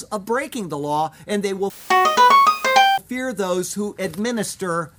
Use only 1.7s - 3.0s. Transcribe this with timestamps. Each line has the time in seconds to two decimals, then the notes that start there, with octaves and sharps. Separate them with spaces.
1.90 F#4
2.05 D#5
2.17 B4
2.30 C#6
2.47 D#6
2.64 C5
2.76 G5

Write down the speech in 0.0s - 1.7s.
of breaking the law, and they will